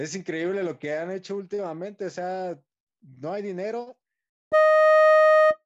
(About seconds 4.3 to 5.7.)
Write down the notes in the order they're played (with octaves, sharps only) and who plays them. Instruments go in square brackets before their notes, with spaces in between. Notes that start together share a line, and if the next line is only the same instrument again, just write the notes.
[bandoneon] D#5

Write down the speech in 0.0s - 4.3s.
es increíble lo que han hecho últimamente, o sea, no hay dinero,